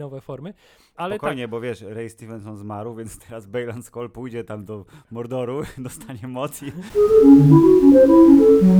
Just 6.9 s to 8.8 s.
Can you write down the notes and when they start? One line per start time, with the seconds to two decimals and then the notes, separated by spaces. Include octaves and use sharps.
6.95 G#4
7.09 A4
7.22 C#4
7.38 D3
7.50 E4
7.63 F#4
7.81 C#4
7.93 C5
8.07 E4
8.27 C#4
8.39 A4
8.60 F#3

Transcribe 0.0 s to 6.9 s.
nowe formy. Ale tak, Spokojnie, bo wiesz, Ray Stevenson zmarł, więc teraz Bejlan Skoll pójdzie tam do Mordoru, dostanie moc i